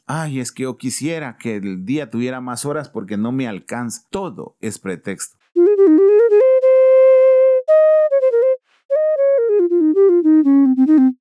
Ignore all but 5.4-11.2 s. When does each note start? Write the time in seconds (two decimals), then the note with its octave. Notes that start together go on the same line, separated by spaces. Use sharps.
5.56 F4
5.67 G#4
5.77 G4
5.87 D#4
5.98 G4
6.08 G#4
6.19 A#4
6.30 G#4
6.40 C5
6.62 C5
7.68 D#5
8.11 C#5
8.21 C5
8.32 A#4
8.42 C5
8.90 C#5
8.96 D#5
9.17 C#5
9.38 A#4
9.49 G#4
9.59 F4
9.70 F4
9.81 D#4
9.95 G4
10.09 F4
10.23 D#4
10.44 C#4
10.66 C4
10.77 C4
10.87 D#4
10.98 C4